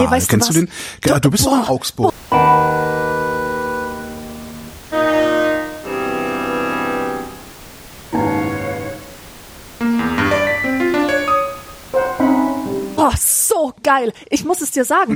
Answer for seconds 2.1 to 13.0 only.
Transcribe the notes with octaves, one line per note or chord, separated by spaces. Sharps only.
D#2 B4 F#5 A5 B5 D7
A#2 D#4
G2 B2 E3 G3 C4 G#4
F#1 D#2 G#2 D#4 E4 B4 C#5 F5
A#3
E2
G2
D5
B6
C4
F4
D4
C#5
D#6
C5 F#5
C4 C#4 D#4 E5 F#5 B5
G3